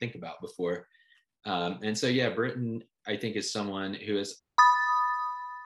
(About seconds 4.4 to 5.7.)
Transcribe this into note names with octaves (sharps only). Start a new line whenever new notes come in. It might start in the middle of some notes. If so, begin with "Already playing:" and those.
B5 D#6 A6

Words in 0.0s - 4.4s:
think about before. Um, and so yeah, Britain I think is someone who is.